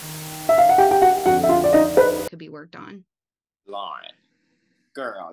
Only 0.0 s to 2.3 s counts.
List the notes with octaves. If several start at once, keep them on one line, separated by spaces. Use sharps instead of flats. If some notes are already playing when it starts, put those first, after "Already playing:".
Already playing: D#3
E5
F5
F#5
G4 G5
G4 G5
F#4 F#5
F2 D3 F#4 F#5
E5
F4 F5
D5
D#4 D#5
B4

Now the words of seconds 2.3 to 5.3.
could be worked on? Lauren girl